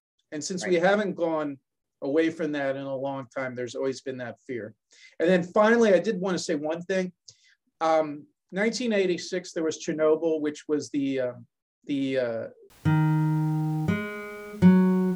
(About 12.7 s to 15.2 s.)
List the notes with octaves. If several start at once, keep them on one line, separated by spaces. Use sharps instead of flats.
D#3
G#3
F#3